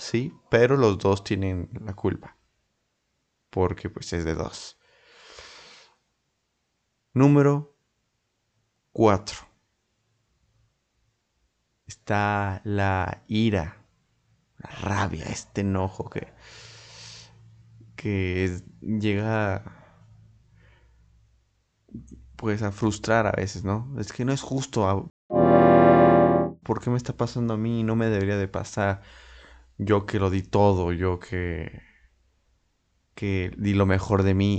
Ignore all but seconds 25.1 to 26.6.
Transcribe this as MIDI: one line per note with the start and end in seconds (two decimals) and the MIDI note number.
25.33 26.47 40
25.33 26.47 47
25.33 26.47 55
25.33 26.47 61
25.33 26.47 65
25.33 26.47 74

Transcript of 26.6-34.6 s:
¿por qué me está pasando a mí? No me debería de pasar. Yo que lo di todo, yo que que di lo mejor de mí